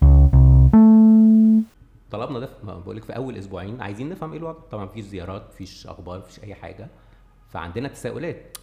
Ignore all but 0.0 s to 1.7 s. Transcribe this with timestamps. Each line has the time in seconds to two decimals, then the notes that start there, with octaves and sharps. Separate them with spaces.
0.02 C#2
0.33 C2
0.73 A3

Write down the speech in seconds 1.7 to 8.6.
طلبنا ده بقول لك في أول أسبوعين. عايزين نفهم إيه الوضع. طبعا مفيش زيارات مفيش أخبار مفيش أي حاجة. فعندنا تساؤلات.